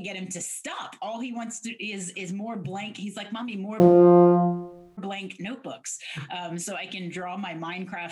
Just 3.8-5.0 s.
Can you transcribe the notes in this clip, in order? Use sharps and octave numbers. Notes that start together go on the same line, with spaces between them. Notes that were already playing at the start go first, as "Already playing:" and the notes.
Already playing: F3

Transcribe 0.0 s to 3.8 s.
get him to stop. All he wants to is is more blank. He's like, "Mommy, more